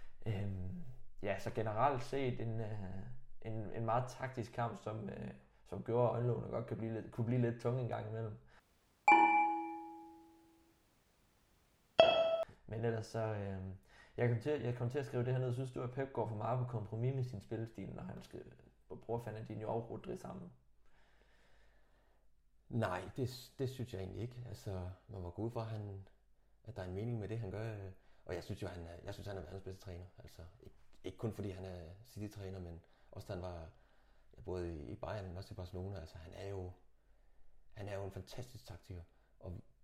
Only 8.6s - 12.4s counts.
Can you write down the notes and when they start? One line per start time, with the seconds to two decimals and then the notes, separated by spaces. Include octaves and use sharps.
9.08 E4 G#5
12.00 E5